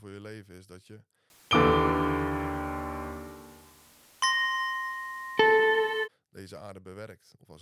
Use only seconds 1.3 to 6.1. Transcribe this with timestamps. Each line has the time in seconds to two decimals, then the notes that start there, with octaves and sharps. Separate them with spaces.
1.51 D#2 D3 E3 D6 D7 G7
4.22 C6 A#6
5.39 A4